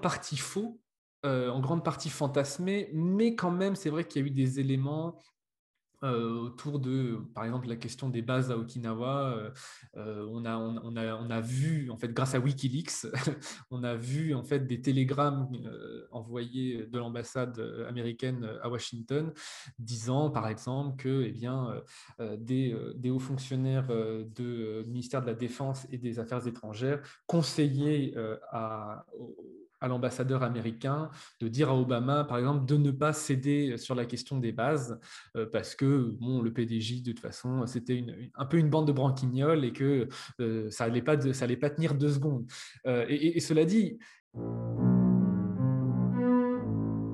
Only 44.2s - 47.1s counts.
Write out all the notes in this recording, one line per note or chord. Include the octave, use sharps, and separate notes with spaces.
A#1
B1
G#2
C3
B1
B3
A1